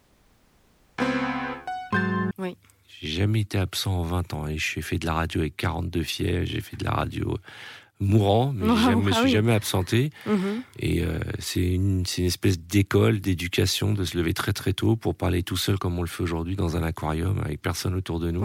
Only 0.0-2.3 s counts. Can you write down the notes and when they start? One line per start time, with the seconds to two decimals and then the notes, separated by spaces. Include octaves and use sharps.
0.98 C#2 B3 C4
1.67 F#5
1.92 G#2 F#3 C6 G6 A6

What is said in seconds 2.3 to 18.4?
Oui. J'ai jamais été absent en 20 ans. Et j'ai fait de la radio avec 42 fièvres, j'ai fait de la radio mourant, mais je me ah suis oui. jamais absenté. Mhm. Et euh, c'est une, espèce d'école, d'éducation, de se lever très très tôt pour parler tout seul comme on le fait aujourd'hui dans un aquarium avec personne autour de nous.